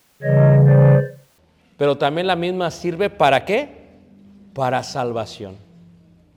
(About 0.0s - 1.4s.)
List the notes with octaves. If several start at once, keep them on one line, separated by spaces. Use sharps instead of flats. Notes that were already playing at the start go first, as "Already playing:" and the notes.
C#3 E3 G3 C#5 D#5
C5 D5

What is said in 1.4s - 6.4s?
pero también la misma sirve para qué? Para salvación.